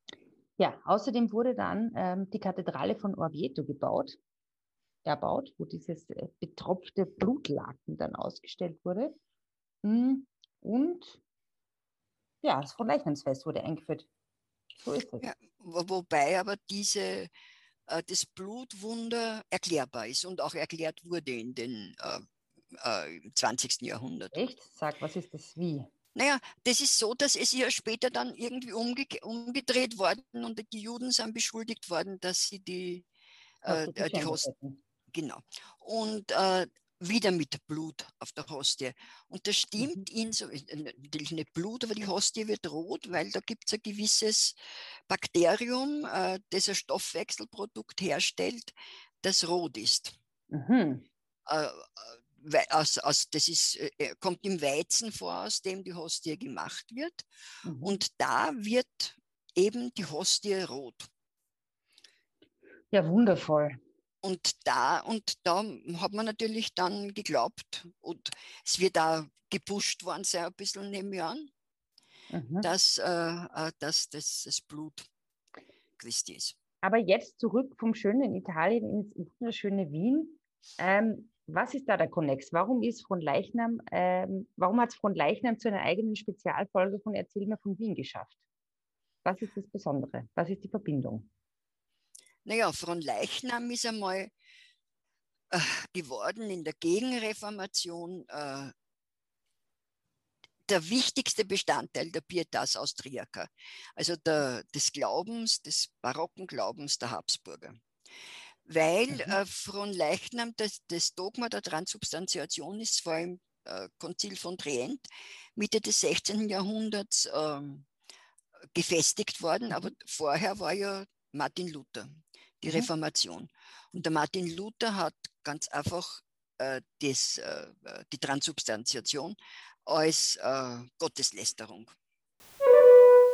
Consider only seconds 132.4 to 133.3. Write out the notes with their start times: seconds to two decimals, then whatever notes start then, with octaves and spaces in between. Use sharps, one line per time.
132.60 C#5
132.67 B4
132.73 D5
132.80 B4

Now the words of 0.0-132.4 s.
Ja, außerdem wurde dann ähm, die Kathedrale von Orvieto gebaut, erbaut, wo dieses äh, betropfte Blutlaken dann ausgestellt wurde. Mm, und ja, das Frontleichnamsfest wurde eingeführt. So ist es. Ja, wobei aber diese, äh, das Blutwunder erklärbar ist und auch erklärt wurde in den äh, äh, 20. Jahrhundert. Echt? Sag, was ist das wie? Naja, das ist so, dass es ja später dann irgendwie umge umgedreht worden und die Juden sind beschuldigt worden, dass sie die, äh, die, die Host. Genau. Und äh, wieder mit Blut auf der Hostie. Und das stimmt mhm. in so, natürlich nicht Blut, aber die Hostie wird rot, weil da gibt es ein gewisses Bakterium, äh, das ein Stoffwechselprodukt herstellt, das rot ist. Mhm. Äh, äh aus, aus, das ist, äh, äh, kommt im Weizen vor, aus dem die Hostie gemacht wird. Mhm. Und da wird eben die Hostie rot. Ja, wundervoll. Und da, und da hat man natürlich dann geglaubt, und es wird da gepusht worden sein, ein bisschen nehme ich an, mhm. dass, äh, äh, dass das, das Blut Christi ist. Aber jetzt zurück vom schönen Italien ins wunderschöne Wien. Ähm, was ist da der Konnex? Warum ist von Leichnam, ähm, warum hat es von Leichnam zu einer eigenen Spezialfolge von Erzähl mir von Wien geschafft? Was ist das Besondere? Was ist die Verbindung? Naja, Leichnam ist einmal äh, geworden in der Gegenreformation äh, der wichtigste Bestandteil der Pietas Austriaker, also der, des Glaubens, des barocken Glaubens der Habsburger. Weil mhm. äh, Fronleichnam, das, das Dogma der Transubstantiation ist vor allem äh, Konzil von Trient Mitte des 16. Jahrhunderts äh, gefestigt worden, aber mhm. vorher war ja Martin Luther, die mhm. Reformation. Und der Martin Luther hat ganz einfach äh, das, äh, die Transubstantiation als äh, Gotteslästerung.